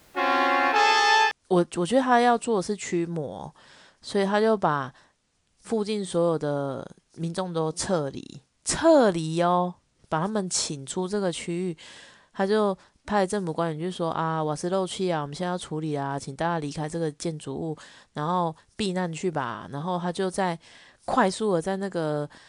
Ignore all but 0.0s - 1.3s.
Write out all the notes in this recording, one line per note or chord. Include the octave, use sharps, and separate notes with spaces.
C4 C#4 F4 F#4
G#4 A4 G#5 A5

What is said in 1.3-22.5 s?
我我觉得他要做的是驱魔，所以他就把附近所有的。民众都撤离，撤离哦，把他们请出这个区域，他就派政府官员就说啊，瓦斯漏气啊，我们现在要处理啊，请大家离开这个建筑物，然后避难去吧。然后他就在快速的在那个